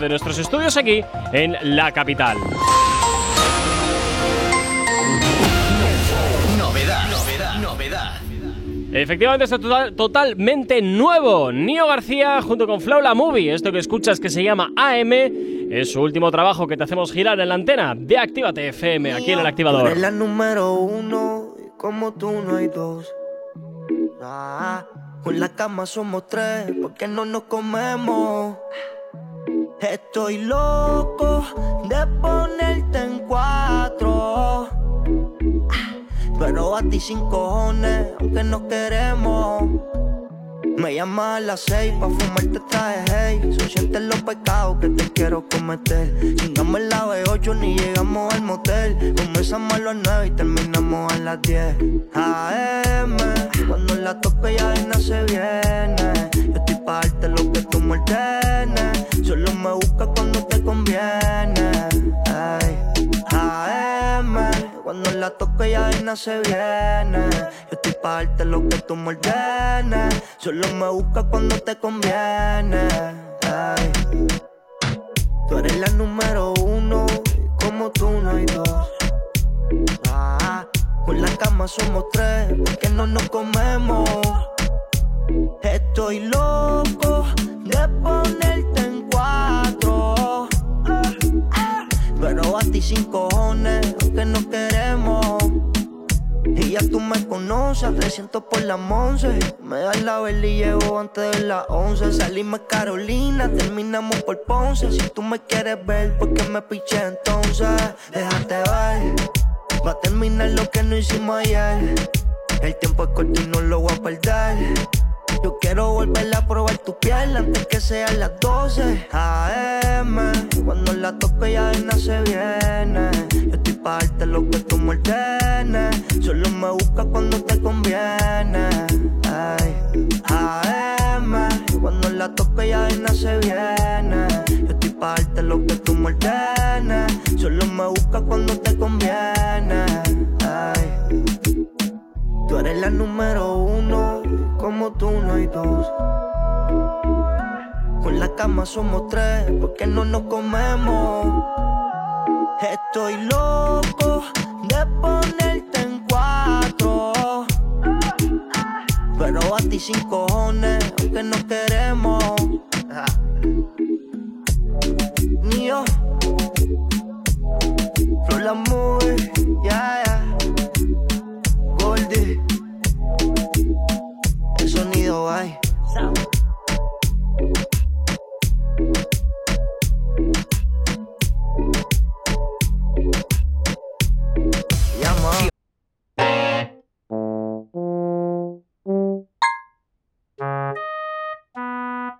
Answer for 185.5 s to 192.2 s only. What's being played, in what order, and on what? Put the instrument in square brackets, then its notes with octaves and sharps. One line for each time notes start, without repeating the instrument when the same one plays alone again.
[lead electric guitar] A#2 [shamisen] C4 A#4 [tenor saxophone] C#4
[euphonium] A2
F3
G3
[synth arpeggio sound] A#5 C6 G#6 C7
[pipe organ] C#3
D#5
B3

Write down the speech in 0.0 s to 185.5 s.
de nuestros estudios aquí en la capital. Efectivamente, está total- totalmente nuevo. Nio García junto con Flow La Movie. Esto que escuchas que se llama AM es su último trabajo que te hacemos girar en la antena de Actívate FM aquí en el activador. eres la número uno y como tú no hay dos. Ah, Con la cama somos tres, porque no nos comemos. Estoy loco de ponerte en cuatro. Pero a ti sin cojones, aunque no queremos. Me llamas a las seis pa' fumarte traje, hey Se sienten los pecados que te quiero cometer. Chingamos el la B8 ni llegamos al motel. Comenzamos a las nueve y terminamos a las 10 AM, cuando la toque ya no se viene. Yo estoy pa' darte lo que tú me Solo me busca cuando te conviene. AM, cuando la toque ya no se viene Yo estoy pa' darte lo que tú me Solo me busca cuando te conviene. Tú eres la número uno, como tú no hay dos. Ah, con la cama somos tres, porque no nos comemos. Estoy loco de ponerte en cuatro. Pero a ti sin cojones, aunque no queremos. Y ya tú me conoces, 300 por la once. Me das la vela y llevo antes de las 11. Salimos Carolina, terminamos por Ponce. Si tú me quieres ver, ¿por qué me piché entonces? Déjate ver, va a terminar lo que no hicimos ayer. El tiempo es corto y no lo voy a perder. Yo quiero volver a probar tu piel antes que sean las 12 AM. Cuando la toque ya no se viene. Yo estoy pa' darte lo que tú me Solo me busca cuando te conviene. Ay. AM. Cuando la toque ya no se viene. Yo estoy pa' darte lo que tú me Solo me busca cuando te conviene. Ay. Tú eres la número uno como tú no hay dos. Con la cama somos tres, porque no nos comemos. Estoy loco de ponerte en cuatro. Pero a ti sin cojones, aunque no queremos. Ni yo. Flor la ya, ya. Hay. Si